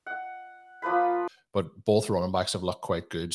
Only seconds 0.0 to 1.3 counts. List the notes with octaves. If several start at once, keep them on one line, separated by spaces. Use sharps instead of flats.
F#5
F3 A#3 B4 B5